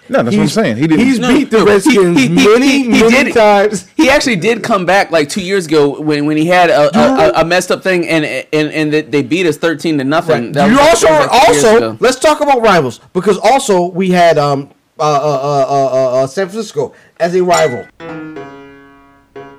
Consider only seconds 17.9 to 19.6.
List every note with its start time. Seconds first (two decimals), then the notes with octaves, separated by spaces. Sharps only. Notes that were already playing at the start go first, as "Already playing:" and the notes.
18.00 E3
18.09 D#3
18.36 C#3
19.36 C#3